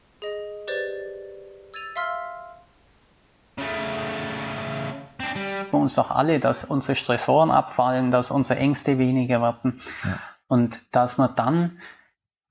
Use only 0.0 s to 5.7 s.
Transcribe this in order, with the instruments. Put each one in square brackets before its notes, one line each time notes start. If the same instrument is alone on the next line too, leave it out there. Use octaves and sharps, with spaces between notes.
[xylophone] G#4 D#5
G4 B4 C5 D5 A6
E6 G#6 A6 D#7 F7
E5 F5 C6 E6 F6 B6
[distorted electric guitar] C#3 A3
C4 D4
G3